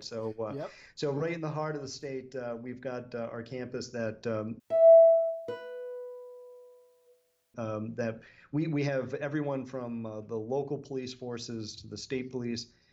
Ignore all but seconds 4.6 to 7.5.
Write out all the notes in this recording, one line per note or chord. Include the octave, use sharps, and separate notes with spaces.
E5
B4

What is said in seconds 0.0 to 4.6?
So, uh, yep. so right in the heart of the state, uh, we've got our campus that um,